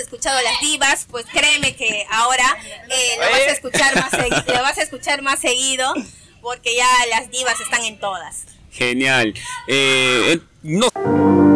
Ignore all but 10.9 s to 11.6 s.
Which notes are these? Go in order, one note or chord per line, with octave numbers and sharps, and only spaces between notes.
G4
G2 D3 G3 A#3 A#4
A#4
F4
D4